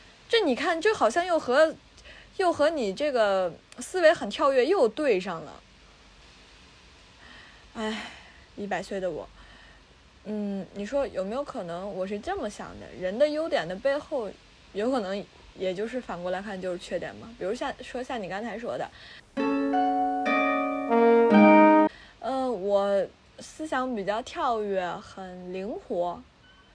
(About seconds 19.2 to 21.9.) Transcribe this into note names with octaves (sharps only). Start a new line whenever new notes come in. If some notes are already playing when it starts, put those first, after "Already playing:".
C#4 A4
F#5
C#4 D5 D#5
A#3
G#3 D#4 G5